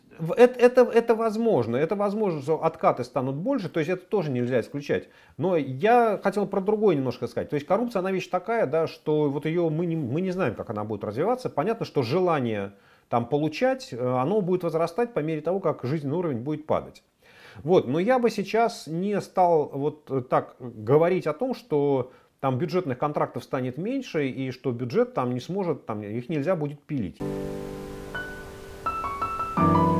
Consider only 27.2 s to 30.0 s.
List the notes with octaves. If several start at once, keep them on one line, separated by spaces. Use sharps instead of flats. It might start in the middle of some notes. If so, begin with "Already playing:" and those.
Already playing: D3 G3 B3 D4
F#6
E6
C#6
E6
E6
F#2 E3 B3 D4 D6
B5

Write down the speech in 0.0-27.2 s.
это, это, это возможно, это возможно, что откаты станут больше, то есть это тоже нельзя исключать. Но я хотел про другое немножко сказать. То есть коррупция, она вещь такая, да, что вот ее мы не, мы не знаем, как она будет развиваться. Понятно, что желание там получать, э, оно будет возрастать по мере того, как жизненный уровень будет падать. Вот, но я бы сейчас не стал вот так говорить о том, что там бюджетных контрактов станет меньше и что бюджет там не сможет, там их нельзя будет пилить.